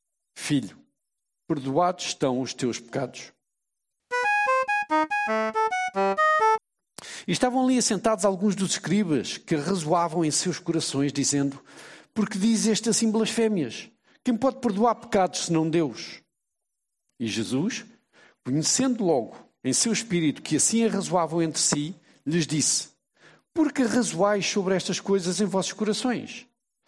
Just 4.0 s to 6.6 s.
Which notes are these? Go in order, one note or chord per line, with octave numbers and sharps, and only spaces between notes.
B4
G#5
C5
G#5
D#4
G#5
A3
A4
F#5
G3
D#5
A4